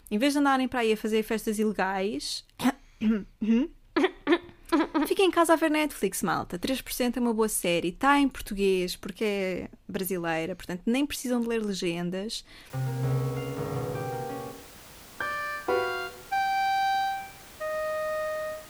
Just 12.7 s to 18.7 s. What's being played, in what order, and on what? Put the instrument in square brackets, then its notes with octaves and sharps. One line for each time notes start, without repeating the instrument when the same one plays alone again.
[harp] C3
A#3
C#2
F5
G#1
B2
G4
A#3
C#4
[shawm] D5 [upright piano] G6
[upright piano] F#4 G4 B4 [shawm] F5
[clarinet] G5
D#5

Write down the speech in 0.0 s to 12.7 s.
Em vez de andarem para aí a fazer festas ilegais. Fiquem em casa a ver Netflix, malta. 3% é uma boa série. Está em português porque é brasileira, portanto nem precisam de ler legendas.